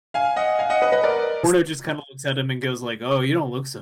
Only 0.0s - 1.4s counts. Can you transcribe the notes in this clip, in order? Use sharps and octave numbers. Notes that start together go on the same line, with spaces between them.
F5 G#5
D#5 F#5
F5 G#5
D#5 F#5
B4 D#5
B4 D#5
A#4 D5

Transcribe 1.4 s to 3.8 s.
Giorno just kind of looks at him and goes like, "Oh, you don't look so